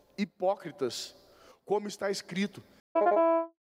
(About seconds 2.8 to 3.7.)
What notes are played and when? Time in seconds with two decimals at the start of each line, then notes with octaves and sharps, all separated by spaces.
2.95 E4
3.01 G#3
3.06 F4
3.11 G#3
3.16 E4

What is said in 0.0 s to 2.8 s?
hipócritas, como está escrito: